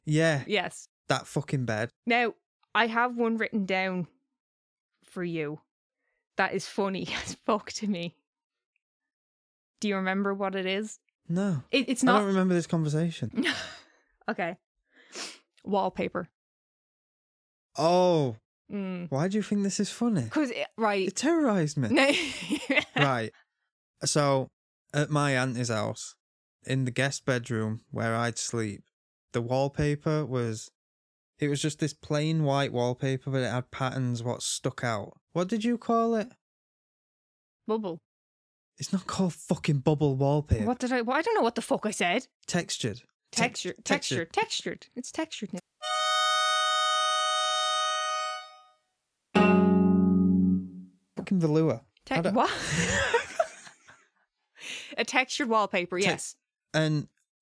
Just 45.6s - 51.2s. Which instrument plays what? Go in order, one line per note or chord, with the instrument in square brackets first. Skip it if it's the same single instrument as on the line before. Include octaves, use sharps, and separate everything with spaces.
[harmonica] D#5 F#5
[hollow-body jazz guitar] F#2 G#3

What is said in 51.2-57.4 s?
Fucking velour. Te- what? A textured wallpaper. Te- Yes. And